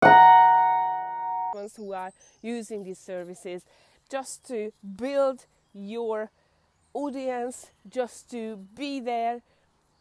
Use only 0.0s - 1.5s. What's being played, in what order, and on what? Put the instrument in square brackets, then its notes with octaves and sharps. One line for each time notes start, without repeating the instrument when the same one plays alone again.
[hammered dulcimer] F#5 A#5